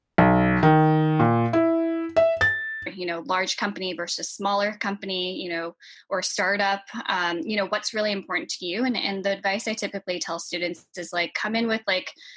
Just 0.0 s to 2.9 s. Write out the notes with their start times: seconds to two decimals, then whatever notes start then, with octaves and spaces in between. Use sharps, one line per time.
0.18 B1
0.63 D#3
1.20 A#2
1.53 E4
2.16 E5
2.41 A6